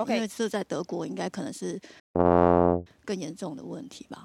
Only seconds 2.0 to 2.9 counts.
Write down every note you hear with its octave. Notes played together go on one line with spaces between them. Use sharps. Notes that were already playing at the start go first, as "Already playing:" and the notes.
F2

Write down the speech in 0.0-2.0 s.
OK，因为这在德国应该可能是